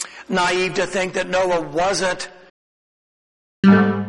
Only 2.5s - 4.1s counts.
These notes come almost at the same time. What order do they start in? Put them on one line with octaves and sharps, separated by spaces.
G3 G#2 A3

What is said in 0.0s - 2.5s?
naive to think that Noah wasn't